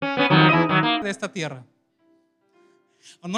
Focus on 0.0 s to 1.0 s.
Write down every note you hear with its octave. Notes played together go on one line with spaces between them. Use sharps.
C#4
B3 C#4
F2 D#3 F#3
E2 E4 D#5
D#3 F#3
A#3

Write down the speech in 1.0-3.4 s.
de esta tierra. No